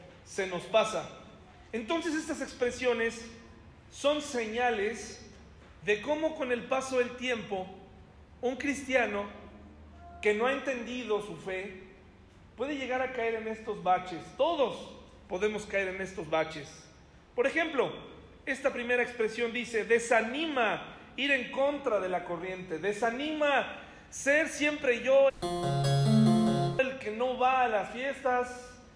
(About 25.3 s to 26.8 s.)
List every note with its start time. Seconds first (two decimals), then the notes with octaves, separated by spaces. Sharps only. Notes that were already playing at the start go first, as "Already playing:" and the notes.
25.43 F3
25.63 C#3
25.84 C#3 C#5
26.05 A3
26.26 F3
26.47 C#3